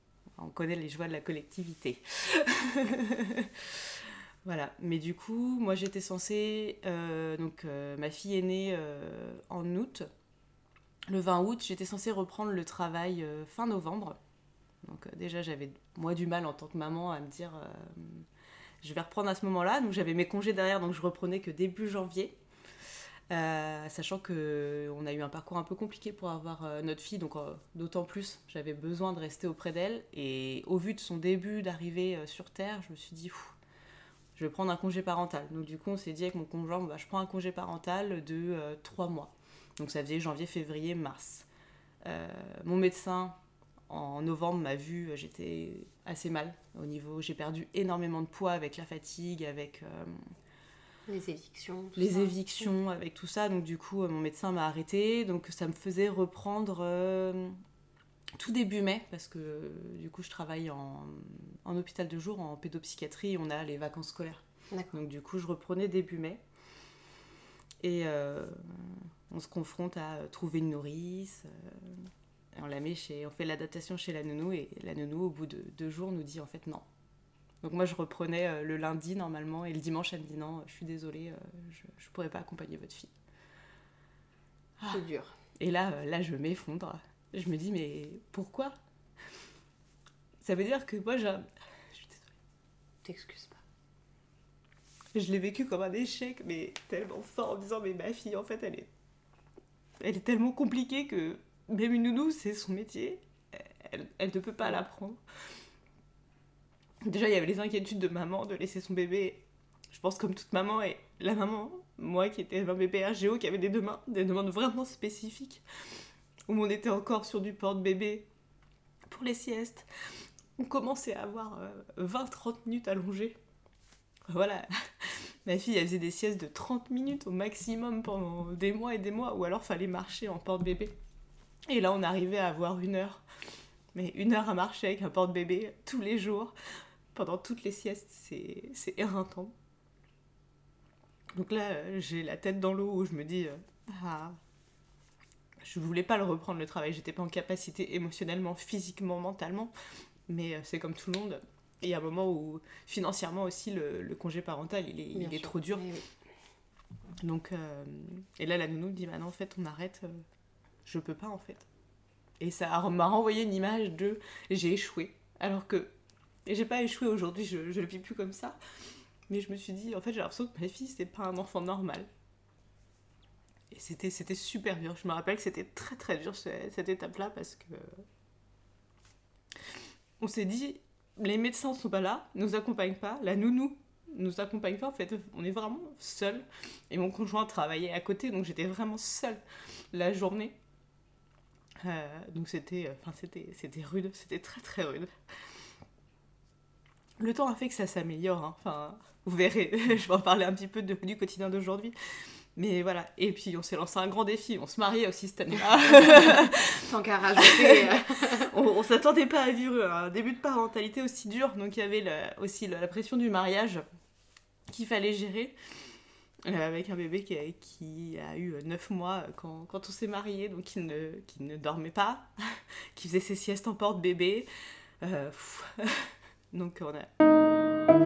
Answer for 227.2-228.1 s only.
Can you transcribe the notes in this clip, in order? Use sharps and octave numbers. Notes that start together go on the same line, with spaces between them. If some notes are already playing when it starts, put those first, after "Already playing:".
Already playing: A2 D#4
D#3 E4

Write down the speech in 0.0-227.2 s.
on connaît les joies de la collectivité. voilà, mais du coup, moi j'étais censée, euh, donc euh, ma fille est née euh, en août, le 20 août, j'étais censée reprendre le travail fin novembre. Donc déjà j'avais moi du mal en tant que maman à me dire, je vais reprendre à ce moment-là, donc j'avais mes congés derrière, donc je reprenais que début janvier. Sachant que on a eu un parcours un peu compliqué pour avoir notre fille, donc d'autant plus j'avais besoin de rester auprès d'elle. Et au vu de son début d'arrivée sur Terre, je me suis dit, je vais prendre un congé parental. Donc du coup, on s'est dit avec mon conjoint, bah, je prends un congé parental de euh, trois mois. Donc ça faisait janvier, février, mars. Euh, mon médecin, en novembre, m'a vu, euh, j'étais assez mal au niveau, j'ai perdu énormément de poids avec la fatigue, avec... euh, les évictions. tout les ça. évictions avec tout ça. Donc du coup, mon médecin m'a arrêté. Donc ça me faisait reprendre tout début mai parce que du coup, je travaille en, en hôpital de jour, en pédopsychiatrie. On a les vacances scolaires. Donc du coup, je reprenais début mai. Et euh, on se confronte à trouver une nourrice. euh, on la met chez, on fait l'adaptation chez la nounou et la nounou, au bout de deux jours, nous dit en fait non. Donc moi, je reprenais euh, le lundi normalement et le dimanche, elle me dit non, je suis désolée, je, je pourrais pas accompagner votre fille. C'est dur. Et là, là, je m'effondre. Je me dis mais pourquoi? Ça veut dire que moi, j'ai je suis désolée. T'excuses pas. Je l'ai vécu comme un échec, mais tellement fort en me disant, mais ma fille, en fait, elle est, elle est tellement compliquée que même une nounou, c'est son métier. Elle, elle ne peut pas l'apprendre. Déjà, il y avait les inquiétudes de maman de laisser son bébé, je pense comme toute maman, et la maman, moi qui étais un bébé RGO, qui avait des demandes, des demandes vraiment spécifiques, où on était encore sur du porte-bébé pour les siestes. On commençait à avoir euh, 20-30 minutes allongées. Voilà, Ma fille, elle faisait des siestes de 30 minutes au maximum pendant des mois et des mois, ou alors fallait marcher en porte-bébé. Et là, on arrivait à avoir une heure. Mais une heure à marcher avec un porte-bébé tous les jours, pendant toutes les siestes, c'est c'est éreintant. Donc là, euh, j'ai la tête dans l'eau où je me dis, euh, ah, je voulais pas le reprendre le travail, j'étais pas en capacité émotionnellement, physiquement, mentalement, mais euh, c'est comme tout le monde. Et il y a un moment où financièrement aussi le, le congé parental il est, il trop dur. Oui, oui. Donc, euh, et là, la nounou me dit, bah non, en fait, on arrête, euh, je peux pas, en fait. Et ça m'a renvoyé une image de j'ai échoué. Alors que et j'ai pas échoué aujourd'hui, je, je le vis plus comme ça. Mais je me suis dit, en fait, j'ai l'impression que ma fille, c'est pas un enfant normal. Et c'était, c'était super dur. Je me rappelle que c'était très très dur ce- cette étape-là parce que. On s'est dit, les médecins sont pas là, nous accompagnent pas, la nounou nous accompagne pas. En fait, on est vraiment seul. Et mon conjoint travaillait à côté, donc j'étais vraiment seule la journée. Euh, donc c'était, enfin c'était, c'était rude, c'était très très rude. Le temps a fait que ça s'améliore. hein. Enfin, vous verrez, je vais en parler un petit peu du quotidien d'aujourd'hui. Mais voilà. Et puis on s'est lancé un grand défi. On se mariait aussi cette année-là. Tant qu'à rajouter. euh, on, on s'attendait pas à vivre un début de parentalité aussi dur. Donc il y avait le- aussi la pression du mariage qu'il fallait gérer. euh, avec un bébé qui a, qui a eu 9 mois quand, quand on s'est mariés, donc qui ne, qui ne dormait pas, qui faisait ses siestes en porte-bébé. Euh, donc on a,